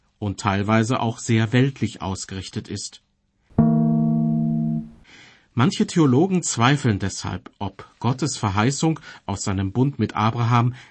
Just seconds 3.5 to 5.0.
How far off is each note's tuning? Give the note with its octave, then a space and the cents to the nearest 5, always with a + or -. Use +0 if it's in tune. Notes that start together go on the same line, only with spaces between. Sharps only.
D#3 +40 A#3 -45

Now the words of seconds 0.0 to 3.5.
und teilweise auch sehr weltlich ausgerichtet ist.